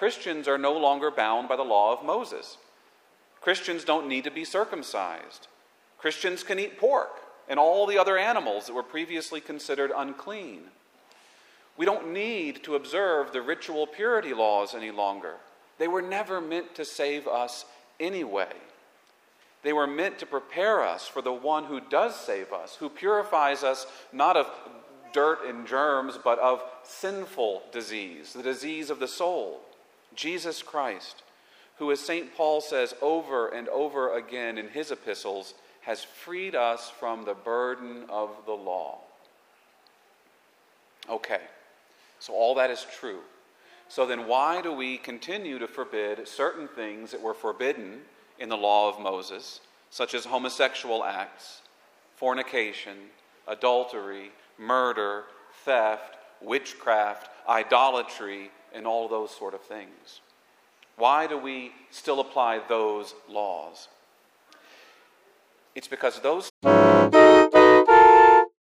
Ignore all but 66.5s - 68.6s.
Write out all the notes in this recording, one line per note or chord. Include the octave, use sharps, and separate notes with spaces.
G#2 F3 F#3 C#4 B4 E5
D#4 F#4 G#4 A4 D#5
D#4 F#4 A4 B4 D#5
F4 F#4 A4 A#4 A5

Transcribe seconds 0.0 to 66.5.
Christians are no longer bound by the law of Moses. Christians don't need to be circumcised. Christians can eat pork and all the other animals that were previously considered unclean. We don't need to observe the ritual purity laws any longer. They were never meant to save us anyway. They were meant to prepare us for the one who does save us, who purifies us not of dirt and germs, but of sinful disease, the disease of the soul. Jesus Christ, who, as St. Paul says over and over again in his epistles, has freed us from the burden of the law. Okay, so all that is true. So then, why do we continue to forbid certain things that were forbidden in the law of Moses, such as homosexual acts, fornication, adultery, murder, theft, witchcraft, idolatry, and all those sort of things. Why do we still apply those laws? It's because those